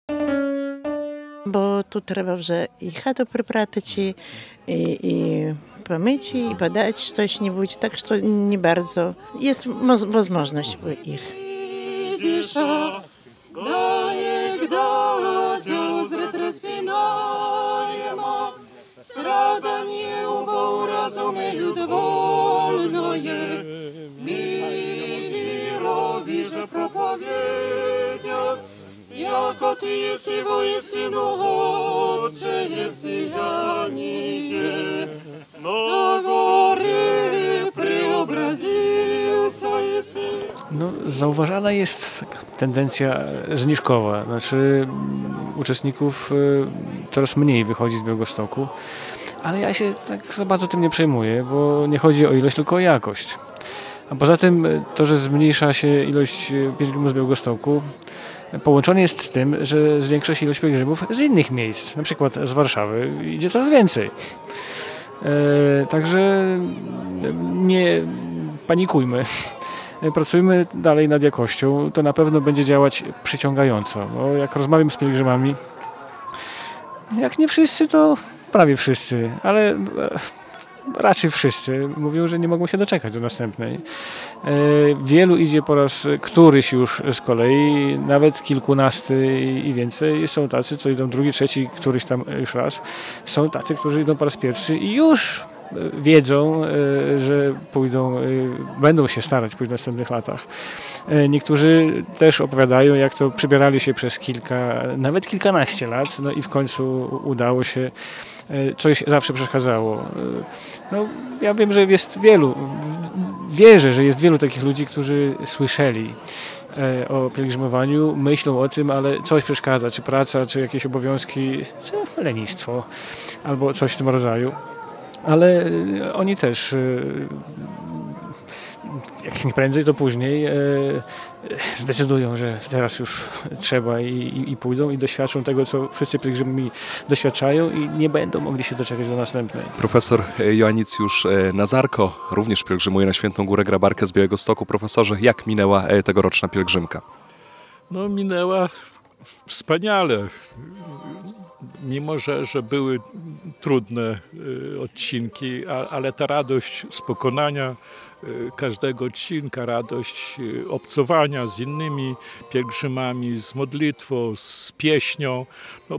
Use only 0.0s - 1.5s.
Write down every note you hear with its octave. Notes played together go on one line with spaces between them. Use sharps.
D4
D4
C#4
D4